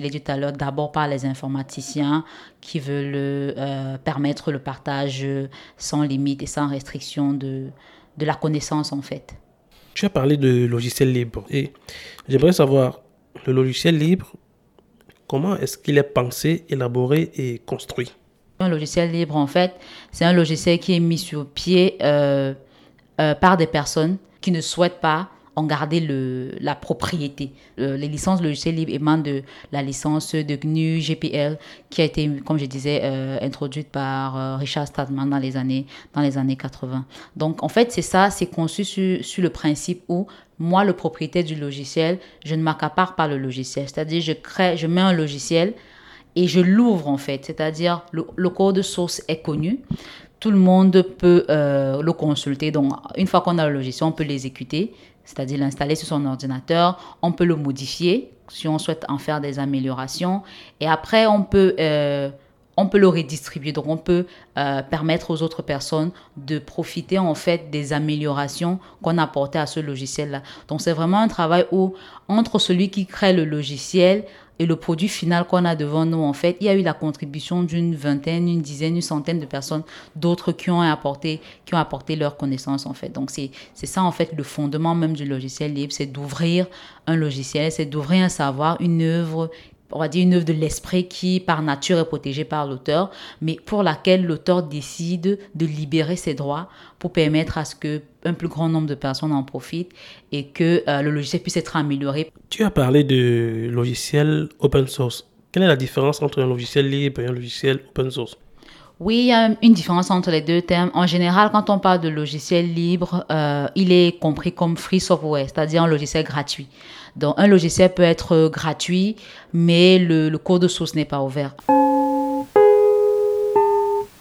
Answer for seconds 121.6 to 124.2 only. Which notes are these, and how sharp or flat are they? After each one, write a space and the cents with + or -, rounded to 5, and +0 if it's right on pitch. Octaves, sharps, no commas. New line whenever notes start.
C#4 +0 C5 +0 G#5 +45
G#4 +0 B4 +15
G#4 -35 A5 +25